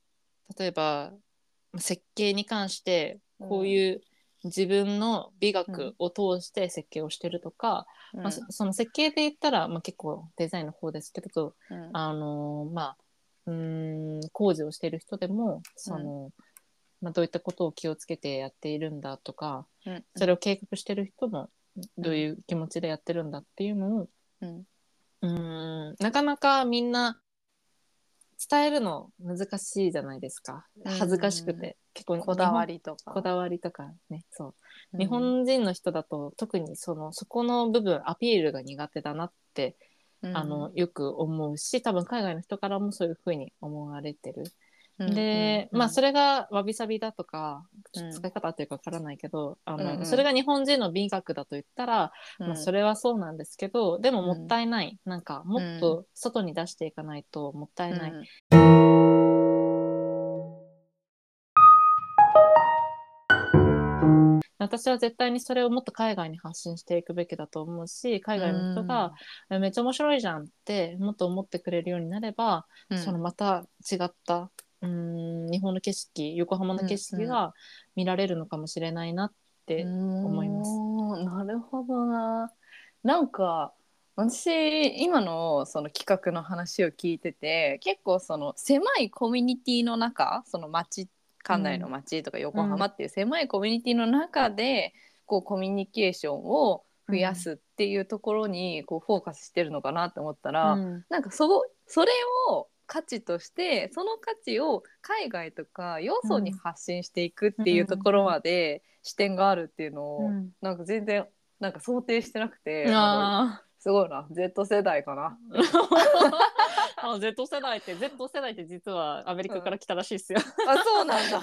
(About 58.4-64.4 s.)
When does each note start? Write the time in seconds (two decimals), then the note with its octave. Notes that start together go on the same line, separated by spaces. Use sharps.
58.52 E3 A#4 C#5
61.57 D#6
62.18 G#5
62.35 D#5
62.56 A#5
63.30 F#6
63.54 D2
64.02 D#3